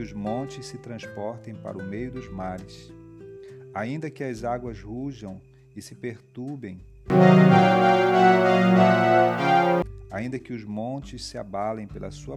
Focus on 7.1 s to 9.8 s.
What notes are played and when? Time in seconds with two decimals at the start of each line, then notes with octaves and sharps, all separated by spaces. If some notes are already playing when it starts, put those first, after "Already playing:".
Already playing: C3 D#3 F#3
7.19 D#5 F5
7.50 A#2 F#3 F5 G5
7.81 F5 G5
8.12 A#2 F#3 E5 F#5
8.43 D#5 F5
8.75 A#2 F3 E5 F#5
9.37 C#3 F3 F5 G5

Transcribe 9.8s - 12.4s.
ainda que os montes se abalem pela sua